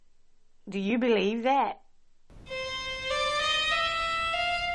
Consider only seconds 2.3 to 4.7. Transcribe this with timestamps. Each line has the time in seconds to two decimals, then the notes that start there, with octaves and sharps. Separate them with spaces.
2.49 C5
3.10 D5
3.41 D#5
3.72 E5
4.33 F5